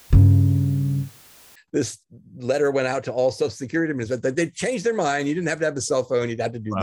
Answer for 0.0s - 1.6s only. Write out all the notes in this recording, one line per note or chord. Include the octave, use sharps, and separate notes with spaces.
G2 C#3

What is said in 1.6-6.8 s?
this letter went out to all Social Security administrators. They changed their mind. You didn't have to have a cell phone. You'd have to do wow.